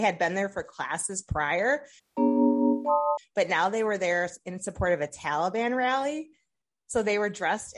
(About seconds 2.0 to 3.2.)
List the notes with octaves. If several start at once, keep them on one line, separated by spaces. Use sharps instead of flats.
B3 D4 G#4 C#5 A#5
D5 A5 C6 D#6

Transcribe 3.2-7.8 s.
but now they were there in support of a Taliban rally. So they were dressed